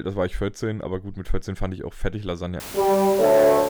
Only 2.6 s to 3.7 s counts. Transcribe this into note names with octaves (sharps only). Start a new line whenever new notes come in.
G3
D2 A3 A4 C#5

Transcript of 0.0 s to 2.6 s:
das war ich 14, aber gut, mit 14 fand ich auch Fertiglasagne